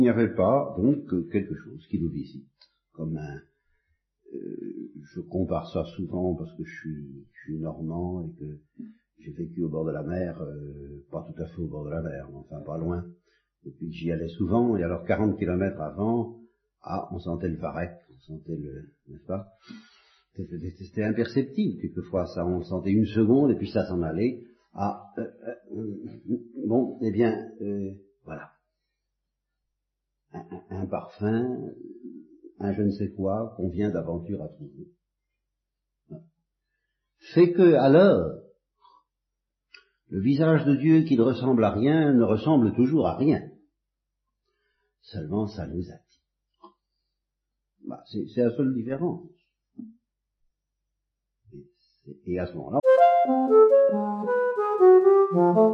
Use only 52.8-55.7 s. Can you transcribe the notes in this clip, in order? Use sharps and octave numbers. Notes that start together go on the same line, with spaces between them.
C5
F5
C4
A4
C#5
G#3
B4
G#4
F#4
G4
F3
A3